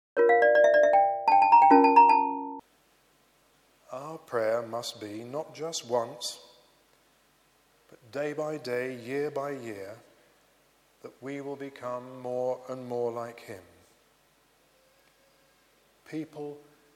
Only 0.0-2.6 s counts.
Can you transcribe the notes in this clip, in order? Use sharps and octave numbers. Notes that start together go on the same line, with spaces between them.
F4 A#4 C#5
F5
D5
D5
E5
D5
E5
G5
A5
G5
A5
A#5
G5
C#4 F4 A#4 A5
A5
A#5
A5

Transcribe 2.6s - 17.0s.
Our prayer must be not just once, but day by day, year by year that we will become more and more like Him. People